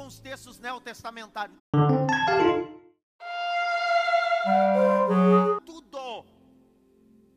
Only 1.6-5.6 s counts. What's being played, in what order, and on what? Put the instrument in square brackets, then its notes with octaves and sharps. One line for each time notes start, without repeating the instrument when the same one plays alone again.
[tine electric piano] D3
C4
A5 G#6
G4 F5 A5
D#4 F4 A4
[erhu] F5
[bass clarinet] G3 [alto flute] F#5
[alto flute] C5
[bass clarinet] F#3 [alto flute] G#4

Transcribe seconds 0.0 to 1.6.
os textos neotestamentários?